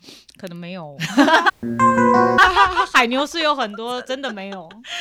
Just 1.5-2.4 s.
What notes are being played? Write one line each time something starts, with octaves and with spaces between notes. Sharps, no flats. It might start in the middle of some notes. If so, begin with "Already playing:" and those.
A#2
A#2 C5
A#2 B4
A#2 F#4